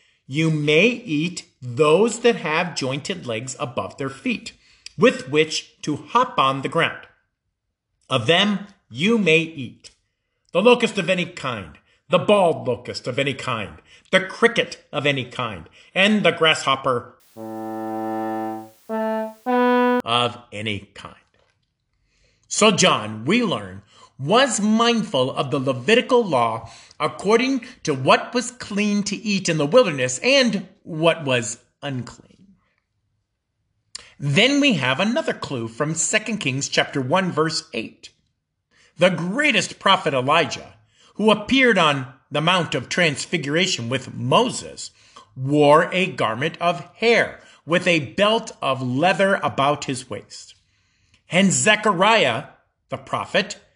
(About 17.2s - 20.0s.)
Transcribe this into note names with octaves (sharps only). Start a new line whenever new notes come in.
A2
A3
B3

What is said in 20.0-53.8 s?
of any kind. So, John, we learn, was mindful of the Levitical law according to what was clean to eat in the wilderness and what was unclean. Then we have another clue from 2 Kings chapter 1 verse 8. The greatest prophet Elijah, who appeared on the Mount of Transfiguration with Moses, wore a garment of hair with a belt of leather about his waist. And Zechariah, the prophet,